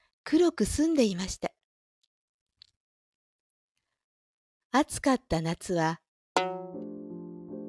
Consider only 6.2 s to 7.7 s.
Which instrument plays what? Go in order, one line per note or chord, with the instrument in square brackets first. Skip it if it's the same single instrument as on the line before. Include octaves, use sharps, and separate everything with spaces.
[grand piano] F3 [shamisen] F#3
[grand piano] A3 D4 G4 C5
F3
A3 D4 G4 C5